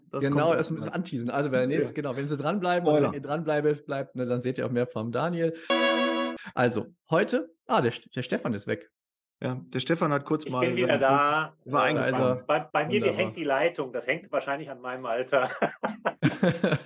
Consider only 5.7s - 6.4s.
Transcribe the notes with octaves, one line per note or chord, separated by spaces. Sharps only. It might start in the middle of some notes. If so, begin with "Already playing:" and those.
Already playing: B3 E4 C#5